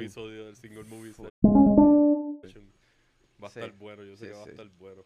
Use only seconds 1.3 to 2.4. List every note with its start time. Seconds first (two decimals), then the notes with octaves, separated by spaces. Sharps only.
1.44 G#3
1.55 C#4
1.66 G#3
1.77 D4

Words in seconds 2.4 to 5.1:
Session. Va a Sí. estar bueno, yo sé Sí, que va a estar bueno.